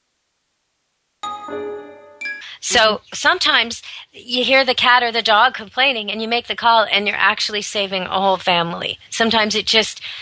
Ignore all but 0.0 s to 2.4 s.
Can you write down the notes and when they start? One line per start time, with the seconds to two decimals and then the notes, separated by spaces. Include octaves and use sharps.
1.23 G#5 D#6
1.48 D4 G#4 D5
2.21 G#6 D7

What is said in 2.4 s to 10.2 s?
So mm-hmm. sometimes you hear the cat or the dog complaining, and you make the call, and you're actually saving a whole family. Sometimes it just